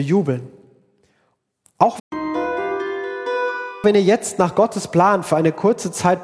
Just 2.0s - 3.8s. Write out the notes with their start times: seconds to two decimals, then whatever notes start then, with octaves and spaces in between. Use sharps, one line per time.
2.12 D#4 C6
2.34 F4 B4
2.57 G4 F5
2.80 F4
3.03 B4
3.26 B4
3.48 D6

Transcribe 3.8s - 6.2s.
wenn ihr jetzt nach Gottes Plan für eine kurze Zeit